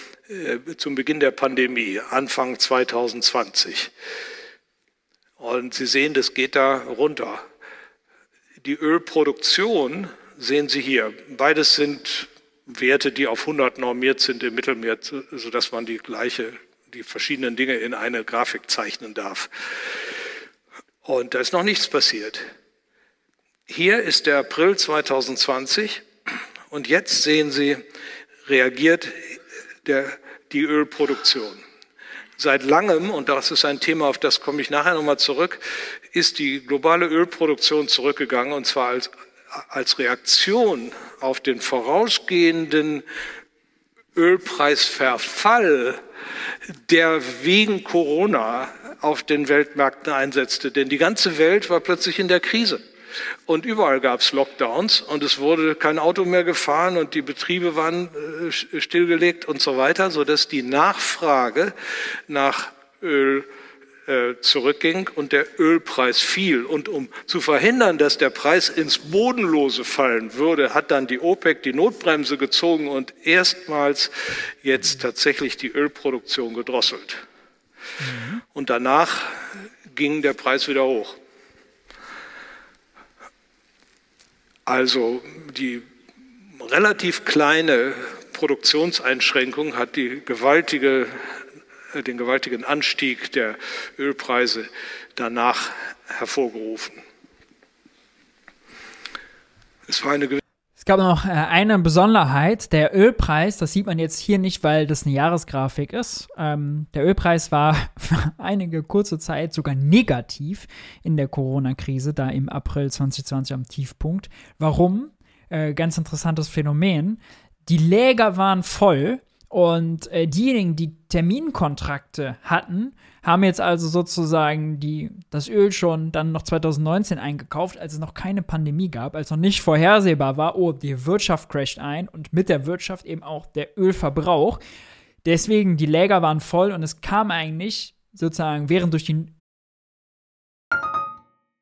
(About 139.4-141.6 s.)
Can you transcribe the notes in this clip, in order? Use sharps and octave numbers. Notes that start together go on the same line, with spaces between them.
F6
D#6
D#6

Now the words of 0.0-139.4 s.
äh, zum Beginn der Pandemie, Anfang 2020. Und Sie sehen, das geht da runter. Die Ölproduktion sehen Sie hier. Beides sind Werte, die auf 100 normiert sind im Mittelmeer, sodass man die gleiche, die verschiedenen Dinge in eine Grafik zeichnen darf. Und da ist noch nichts passiert. Hier ist der April 2020 und jetzt sehen Sie, reagiert der, die Ölproduktion. Seit langem, und das ist ein Thema, auf das komme ich nachher nochmal zurück, ist die globale Ölproduktion zurückgegangen und zwar als, als Reaktion auf den vorausgehenden Ölpreisverfall, der wegen Corona auf den Weltmärkten einsetzte. Denn die ganze Welt war plötzlich in der Krise. Und überall gab es Lockdowns und es wurde kein Auto mehr gefahren und die Betriebe waren äh, stillgelegt und so weiter, sodass die Nachfrage nach Öl zurückging und der Ölpreis fiel. Und um zu verhindern, dass der Preis ins Bodenlose fallen würde, hat dann die OPEC die Notbremse gezogen und erstmals jetzt tatsächlich die Ölproduktion gedrosselt. Mhm. Und danach ging der Preis wieder hoch. Also die relativ kleine Produktionseinschränkung hat die gewaltige, den gewaltigen Anstieg der Ölpreise danach hervorgerufen. Es war eine es gab noch äh, eine Besonderheit, der Ölpreis, das sieht man jetzt hier nicht, weil das eine Jahresgrafik ist. Ähm, der Ölpreis war für einige kurze Zeit sogar negativ in der Corona-Krise, da im April 2020 am Tiefpunkt. Warum? Äh, ganz interessantes Phänomen. Die Läger waren voll und äh, diejenigen, die Terminkontrakte hatten, haben jetzt also sozusagen die, das Öl schon dann noch 2019 eingekauft, als es noch keine Pandemie gab, als noch nicht vorhersehbar war, oh, die Wirtschaft crasht ein und mit der Wirtschaft eben auch der Ölverbrauch. Deswegen, die Läger waren voll und es kam eigentlich sozusagen, während durch die